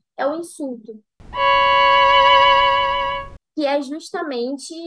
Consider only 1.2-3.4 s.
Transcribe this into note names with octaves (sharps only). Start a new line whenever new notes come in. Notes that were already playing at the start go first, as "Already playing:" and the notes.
C#5 B5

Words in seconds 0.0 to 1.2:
é o insulto,